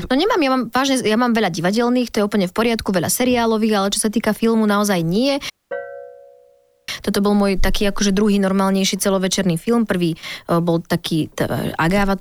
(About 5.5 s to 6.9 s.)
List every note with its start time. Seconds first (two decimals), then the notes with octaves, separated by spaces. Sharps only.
5.71 B4 C#5 F5